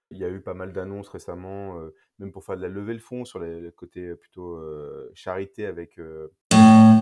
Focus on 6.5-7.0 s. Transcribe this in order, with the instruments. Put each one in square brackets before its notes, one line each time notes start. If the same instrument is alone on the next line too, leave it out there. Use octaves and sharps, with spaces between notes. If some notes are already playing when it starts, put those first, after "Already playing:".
[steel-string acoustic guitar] A2